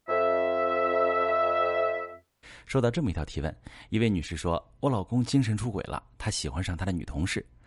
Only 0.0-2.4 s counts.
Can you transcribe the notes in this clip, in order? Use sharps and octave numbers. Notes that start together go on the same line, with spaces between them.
F2 E5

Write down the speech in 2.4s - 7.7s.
收到这么一条提问，一位女士说：“我老公精神出轨了，他喜欢上他的女同事，